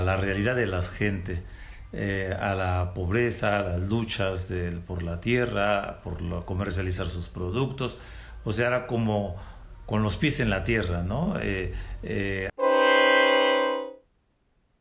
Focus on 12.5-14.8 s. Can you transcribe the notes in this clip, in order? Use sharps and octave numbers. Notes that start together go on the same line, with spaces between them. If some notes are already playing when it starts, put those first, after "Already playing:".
C#4 D#4 G4 B4 C5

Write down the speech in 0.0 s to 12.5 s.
a la realidad de la gente, eh, a la pobreza, a las luchas por la tierra, por comercializar sus productos, o sea, era como con los pies en la tierra, ¿no? Eh,